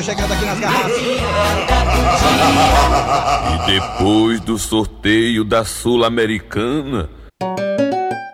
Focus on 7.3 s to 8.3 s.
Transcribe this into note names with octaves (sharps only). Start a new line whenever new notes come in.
F#3
G3
C#4
F#4
G5